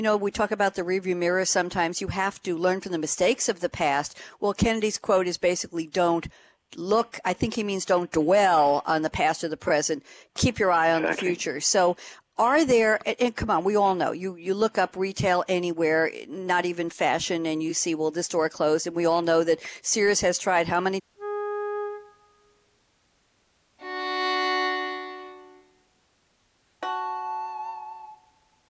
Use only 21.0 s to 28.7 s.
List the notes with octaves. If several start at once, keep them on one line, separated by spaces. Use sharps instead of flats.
G#4
D4 F#4
F#4 A5